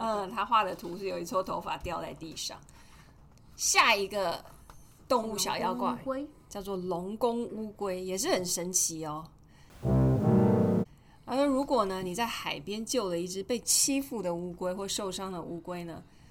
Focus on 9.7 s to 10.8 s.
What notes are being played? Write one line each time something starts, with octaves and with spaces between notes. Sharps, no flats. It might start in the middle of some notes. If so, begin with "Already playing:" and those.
C2 C3
G#2 B2 D#3 F#3 G3 A3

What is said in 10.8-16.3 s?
他说，如果呢你在海边救了一只被欺负的乌龟或受伤的乌龟呢，